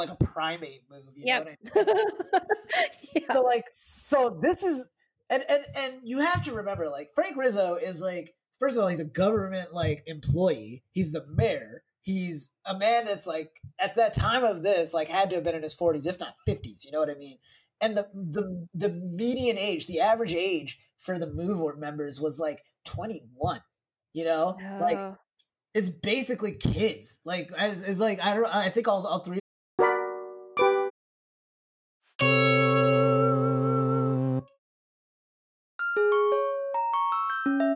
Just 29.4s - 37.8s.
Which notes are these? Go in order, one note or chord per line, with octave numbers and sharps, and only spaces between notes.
F#4 A#4 D5 B5
G4 B4 D6
C3 A4 C#5
F6
G#4
C#6
C#5
A#5
C#6
E6
G6
C#4
E5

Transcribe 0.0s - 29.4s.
like a primate move. You yep. know what I mean? yeah. So like, so this is and and and you have to remember, like Frank Rizzo is like first of all, he's a government like employee. He's the mayor he's a man that's like at that time of this like had to have been in his 40s if not 50s you know what i mean? And the the the median age the average age for the move members was like 21 you know? Oh. like it's basically kids. Like as is like i don't i think all, all three